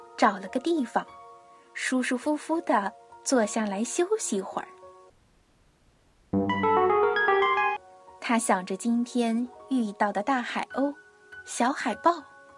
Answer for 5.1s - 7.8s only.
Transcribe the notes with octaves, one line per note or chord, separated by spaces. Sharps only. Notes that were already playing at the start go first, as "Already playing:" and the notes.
G2
B5
A4
F#4
G#4
A#4
G#6
G4
C6
G#5